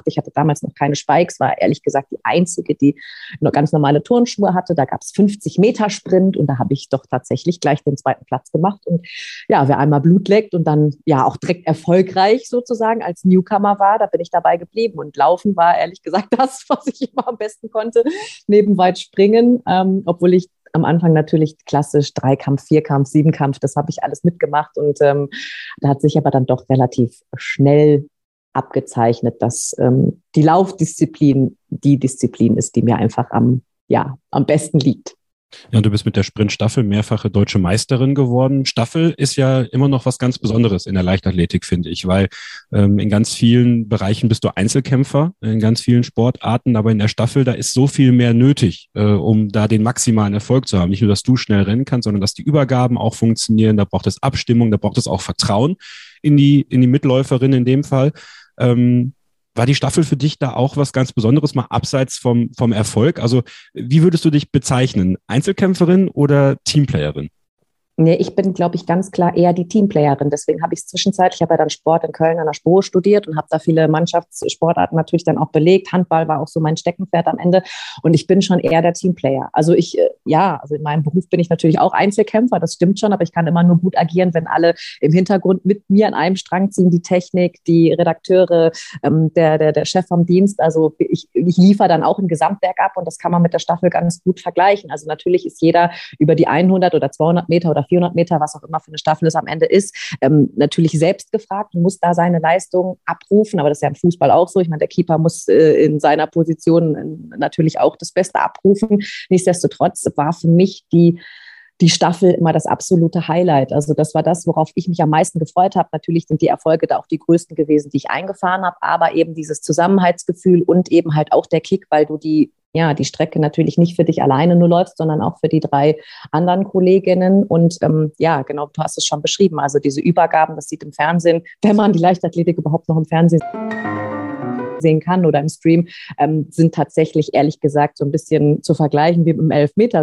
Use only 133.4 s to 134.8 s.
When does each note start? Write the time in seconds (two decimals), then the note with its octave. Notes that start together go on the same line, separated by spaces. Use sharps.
133.41 F5
133.54 A3
133.71 A#6
133.85 G#2
133.96 C5
134.12 D4
134.29 C#3
134.42 B2
134.59 B4